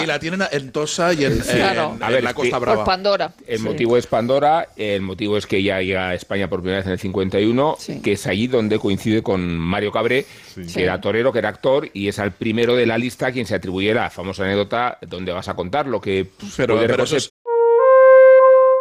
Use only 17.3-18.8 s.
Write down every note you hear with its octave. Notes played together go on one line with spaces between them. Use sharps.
A#4
C5
C5